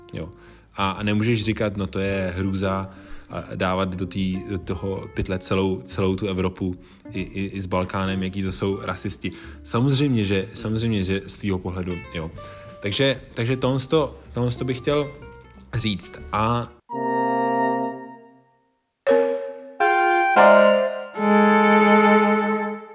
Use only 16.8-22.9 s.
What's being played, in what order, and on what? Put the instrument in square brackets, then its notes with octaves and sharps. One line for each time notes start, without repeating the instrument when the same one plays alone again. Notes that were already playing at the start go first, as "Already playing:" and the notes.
[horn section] C3 A#3 A#5
[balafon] C4 A#4 C#5
[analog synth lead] F4 [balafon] G#4 [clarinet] G5
[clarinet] G#3 [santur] C5 D5 E5 [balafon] F#5 G#5 A#5 [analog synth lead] F6
[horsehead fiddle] G#3 A4